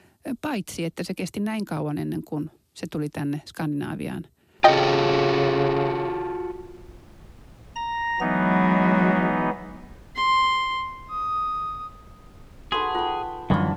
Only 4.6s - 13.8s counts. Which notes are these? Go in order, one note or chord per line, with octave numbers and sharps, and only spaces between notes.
C#3 F4 F#4 A4 D#5 G5
A#5 A#6
E3 F#3 G#3 B3 D#4
C6
D#6
D#4 F#4 G#4 A4 B4 A5 C6
F4 F#5 G5
F#2 D3 E3 G3 G#3 F4 A5 C#6